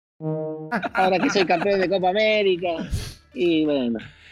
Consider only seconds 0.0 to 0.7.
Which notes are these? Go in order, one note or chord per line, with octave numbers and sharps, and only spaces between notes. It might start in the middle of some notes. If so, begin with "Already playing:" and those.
D#3